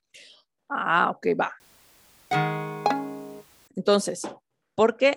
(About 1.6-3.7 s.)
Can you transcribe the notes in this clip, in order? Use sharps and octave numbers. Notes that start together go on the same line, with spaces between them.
D#3 G#3 F#5
C#4 G#5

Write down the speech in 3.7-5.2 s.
Entonces, ¿por qué?